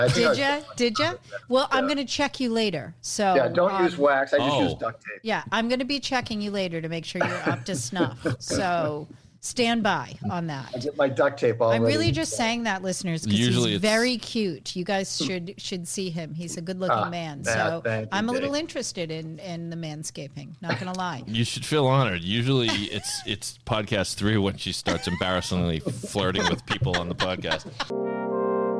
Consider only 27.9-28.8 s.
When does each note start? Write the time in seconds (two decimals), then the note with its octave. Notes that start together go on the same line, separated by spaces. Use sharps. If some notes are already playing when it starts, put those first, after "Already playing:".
Already playing: C3 G3 A#3
28.04 A#4
28.32 C5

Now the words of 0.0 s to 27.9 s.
I think Did you? Did you? Well, I'm going to check you later. So Yeah, don't um, use wax. I just Oh. use duct tape. Yeah, I'm going to be checking you later to make sure you're up to snuff. So stand by on that. I get my duct tape all I'm ready. really just saying that, listeners, because Usually he's very cute. You guys should should see him. He's a good looking Ah, man. yeah, So you, I'm a little Dave. interested in in the manscaping. Not going to lie. You should feel honored. Usually, it's it's podcast three when she starts embarrassingly flirting with people on the podcast.